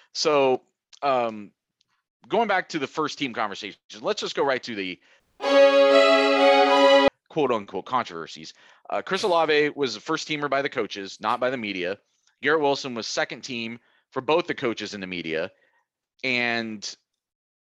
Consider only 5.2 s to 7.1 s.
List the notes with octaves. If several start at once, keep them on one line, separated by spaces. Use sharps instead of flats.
C#4 G#4 C#5
E5
F#5
B5